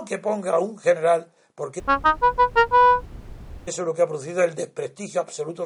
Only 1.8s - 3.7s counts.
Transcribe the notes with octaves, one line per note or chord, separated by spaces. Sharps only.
C#4
D#4
B4
B4
A#4
B4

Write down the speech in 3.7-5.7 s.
eso es lo que ha producido el desprestigio absoluto